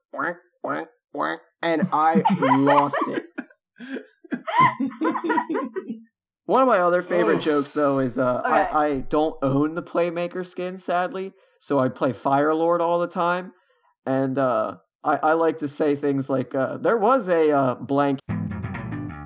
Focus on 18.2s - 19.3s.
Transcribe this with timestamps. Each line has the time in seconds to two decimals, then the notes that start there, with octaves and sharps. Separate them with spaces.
18.29 G#2 E3 G#3 B3
18.50 F2 G#2 F#3
18.62 A1 F#2 C3 G3
18.78 B1 A2 E3 G3
18.91 G#1 B2 D4
19.08 D2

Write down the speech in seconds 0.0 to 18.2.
wank, wank, wank, and I lost it. One of my other favorite Oh. jokes though is uh, Okay. I, I don't own the Playmaker skin, sadly, so I play Fire Lord all the time, and uh, I, I like to say things like, uh, "There was a uh, blank